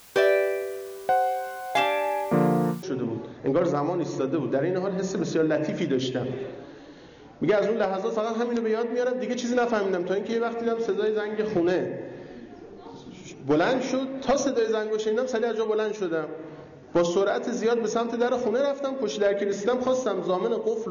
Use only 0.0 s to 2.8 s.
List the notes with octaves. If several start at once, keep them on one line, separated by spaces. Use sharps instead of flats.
G4 B4 D5 E5
C5 F#5
D4 G4 F5 G#5 E7
D3 F3 A#3